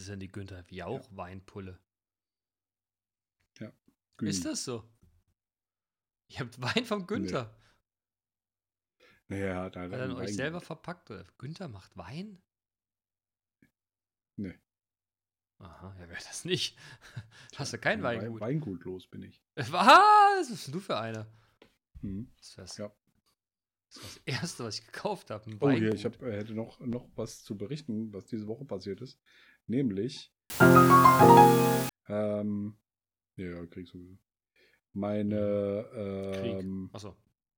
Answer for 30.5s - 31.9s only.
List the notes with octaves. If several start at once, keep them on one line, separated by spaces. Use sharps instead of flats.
F2 C3 F3 F6
D#6
C#6
C6
C3 F3 A#3 G#5
A#5
G#5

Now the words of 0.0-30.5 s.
ist denn die Günther Jauch ja. Weinpulle? Ja. Gün. Ist das so? Ihr habt Wein vom Günther. Nee. Naja, da hat er dann euch selber verpackt. Oder? Günther macht Wein? Nee. Aha, ja, wer das nicht? Hast du kein Weingut? Weingut los bin ich. Was? Was bist du für einer? Hm. Das, wär's, ja. das war das Erste, was ich gekauft habe. Oh, hier, ich hab, äh, hätte noch, noch was zu berichten, was diese Woche passiert ist. Nämlich,